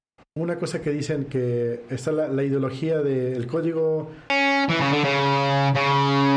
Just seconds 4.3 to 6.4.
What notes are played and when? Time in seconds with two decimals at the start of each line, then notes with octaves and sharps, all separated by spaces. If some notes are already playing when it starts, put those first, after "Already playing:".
Already playing: C#4
4.69 E3
4.81 C#3
4.92 D3
5.04 C#3
5.75 C#3